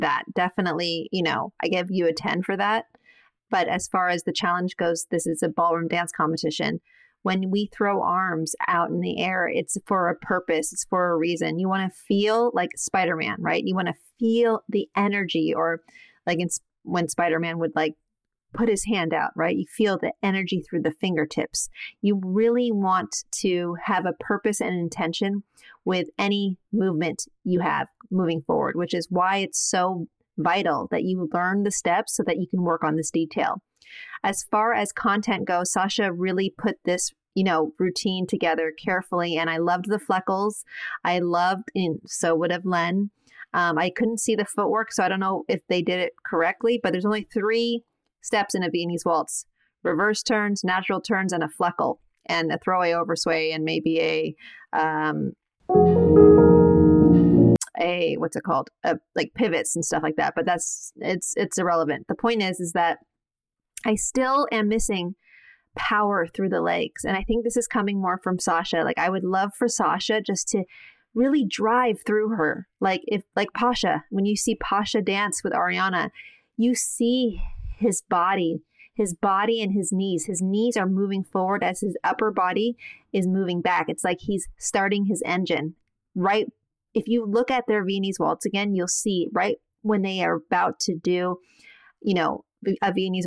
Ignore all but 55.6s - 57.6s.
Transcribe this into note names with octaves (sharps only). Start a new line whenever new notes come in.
F#4
F1 G#4
A#4
D#2 D#3
G#4
F1 A#4
D#2 D#3
A#1
A#2 G#3 C#4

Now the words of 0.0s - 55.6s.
that. Definitely, you know, I give you a 10 for that. But as far as the challenge goes, this is a ballroom dance competition when we throw arms out in the air, it's for a purpose, it's for a reason. You want to feel like Spider Man, right? You want to feel the energy, or like when Spider Man would like put his hand out, right? You feel the energy through the fingertips. You really want to have a purpose and intention with any movement you have moving forward, which is why it's so vital that you learn the steps so that you can work on this detail. As far as content goes, Sasha really put this you know, routine together carefully. And I loved the Fleckerls. I loved, and so would have Len. Um, I couldn't see the footwork, so I don't know if they did it correctly, but there's only three steps in a Viennese waltz reverse turns, natural turns, and a Fleckerl, and a throwaway oversway, and maybe a, um,